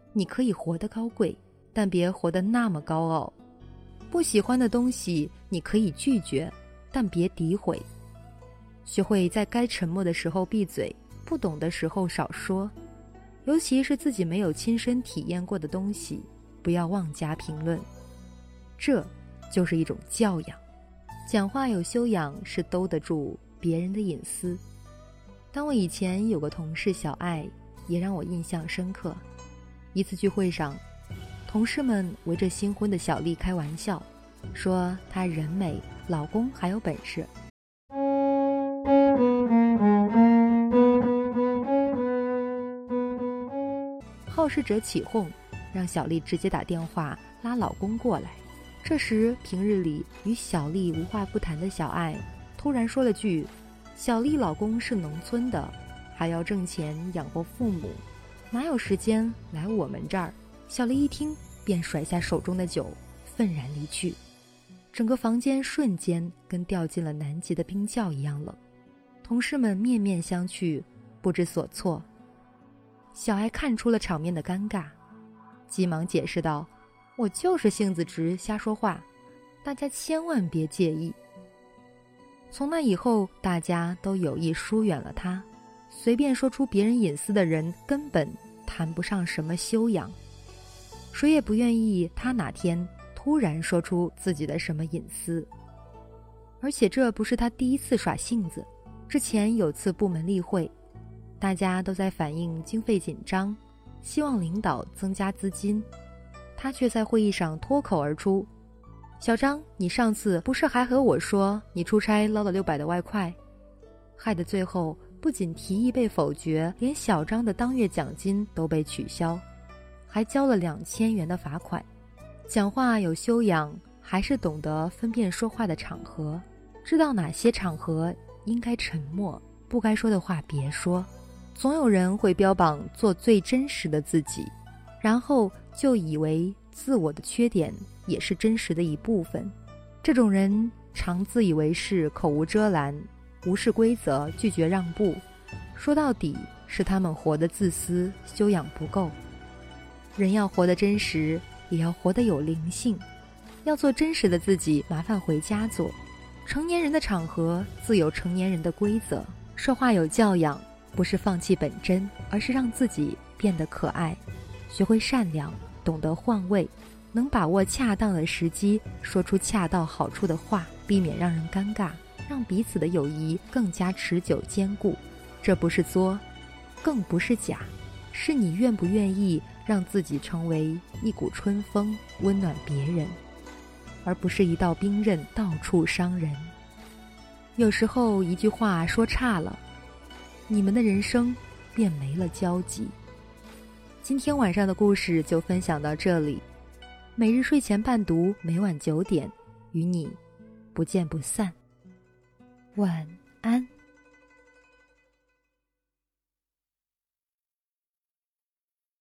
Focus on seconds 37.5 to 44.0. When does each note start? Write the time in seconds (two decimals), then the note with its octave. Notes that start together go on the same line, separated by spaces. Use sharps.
37.93 C#4
38.86 C#4
39.18 B3
39.49 A#3
39.79 G#3
40.10 A#3
40.73 B3
41.03 B3
41.34 B3
41.66 C#4
41.96 B3
42.89 B3
43.20 B3
43.51 C#4